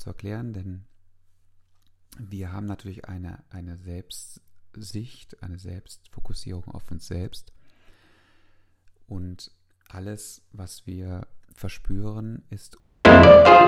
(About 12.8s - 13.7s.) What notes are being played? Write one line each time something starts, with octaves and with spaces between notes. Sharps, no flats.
F2 G#3 A#3 E4 C5
D5
F4 G#4 C5 F5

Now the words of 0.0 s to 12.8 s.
zu erklären, denn wir haben natürlich eine, eine Selbstsicht, eine Selbstfokussierung auf uns selbst. Und alles, was wir verspüren, ist